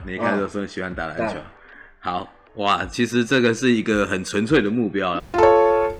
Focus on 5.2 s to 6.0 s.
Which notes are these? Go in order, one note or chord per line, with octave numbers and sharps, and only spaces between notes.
F4 A4 C#5